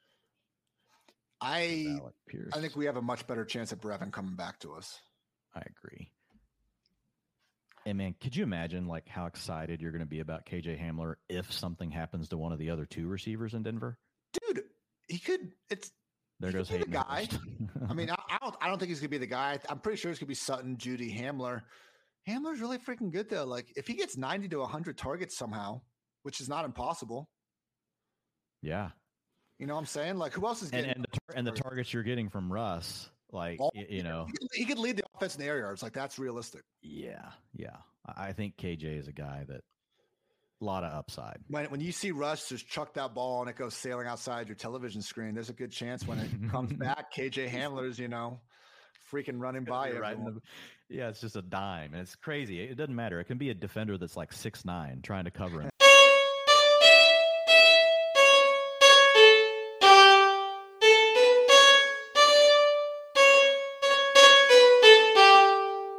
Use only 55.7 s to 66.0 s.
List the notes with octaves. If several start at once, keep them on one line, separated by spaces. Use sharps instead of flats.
C#5
D5
E5
E5
C#5
C#5
A4
G4
A4
B4
C#5
D5
C#5
C#5
C#5
B4
A4
G4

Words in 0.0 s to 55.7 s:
I. I think we have a much better chance of Brevin coming back to us. I agree. And man, could you imagine like how excited you're going to be about KJ Hamler if something happens to one of the other two receivers in Denver? Dude, he could it's There goes the guy. I mean, I, I don't I don't think he's gonna be the guy. I'm pretty sure it's gonna be Sutton, Jeudy, Hamler. Hamler's really freaking good though. Like if he gets 90 to 100 targets somehow, which is not impossible. yeah, You know what I'm saying? Like who else is getting and the, tar- and the targets you're getting from Russ, like All- y- you know, he, could, he could lead the offense in the air yards. Like that's realistic. yeah, yeah. I think KJ is a guy that A lot of upside. When when you see Russ just chuck that ball and it goes sailing outside your television screen, there's a good chance when it comes back, KJ Hamler's, you know, freaking running by right the, yeah, it's just a dime, and it's crazy. It doesn't matter. It can be a defender that's like six nine trying to cover him.